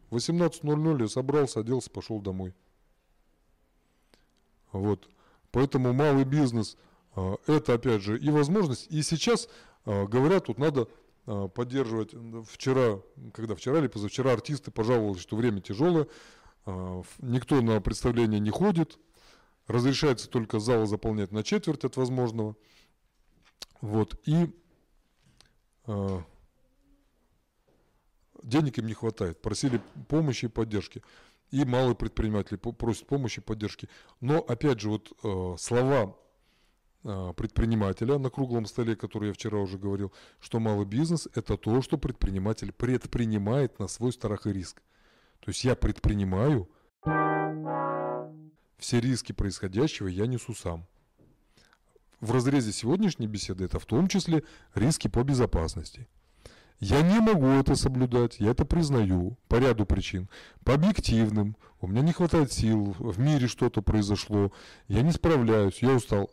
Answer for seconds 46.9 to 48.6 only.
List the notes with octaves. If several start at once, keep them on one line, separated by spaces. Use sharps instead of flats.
B2 D#3 D4 G4
B2 C#4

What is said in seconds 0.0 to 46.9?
В 18.00 я собрался, оделся, пошел домой. Вот. Поэтому малый бизнес это опять же и возможность. И сейчас э, говорят, тут надо э, поддерживать. Вчера, когда вчера или позавчера артисты пожаловались, что время тяжелое, никто на представление не ходит, разрешается только зал заполнять на четверть от возможного. Вот, и денег им не хватает, просили помощи и поддержки. И малые предприниматели просят помощи и поддержки. Но, опять же, вот э, слова предпринимателя на круглом столе, который я вчера уже говорил, что малый бизнес– это то, что предприниматель предпринимает на свой страх и риск. То есть я предпринимаю,